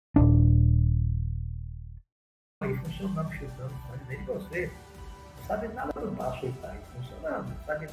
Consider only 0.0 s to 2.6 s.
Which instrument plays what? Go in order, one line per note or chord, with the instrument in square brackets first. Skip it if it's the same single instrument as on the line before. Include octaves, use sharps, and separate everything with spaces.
[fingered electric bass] D#1 G#1 D4